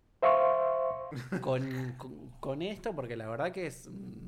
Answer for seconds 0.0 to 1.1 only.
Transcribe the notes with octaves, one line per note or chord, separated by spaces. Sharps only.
C5 E5 F5 C6 C#6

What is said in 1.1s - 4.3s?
con, con, con esto porque la verdad que es,